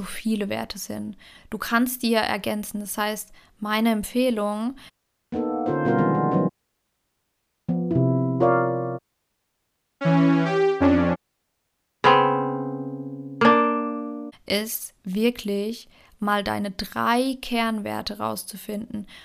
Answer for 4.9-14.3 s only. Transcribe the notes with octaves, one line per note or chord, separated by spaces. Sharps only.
A#3 B3 D#4 A4
D3 C#4 F4 A#4 C5
B2 G3 B3 C#4 F4 A#4
D#3 F3 G#3 B3 C4
D#3
E3 F#3 B3 C#4
F3 B3
C3 E4
F4 A#4 C#5 D5 F5
E3 C#4
G4
F2 C#4 D4
C#3 B3 C4
A#3 D4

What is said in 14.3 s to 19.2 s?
ist wirklich, mal deine drei Kernwerte rauszufinden.